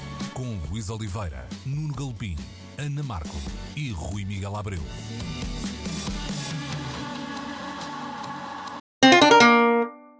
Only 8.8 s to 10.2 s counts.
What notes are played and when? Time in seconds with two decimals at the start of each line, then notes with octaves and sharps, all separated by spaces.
9.03 C4
9.12 F4
9.21 D4
9.31 A#4
9.40 A#3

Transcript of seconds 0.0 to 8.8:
com Luís Oliveira, Nuno Galpim, Ana Marco e Rui Miguel Abreu.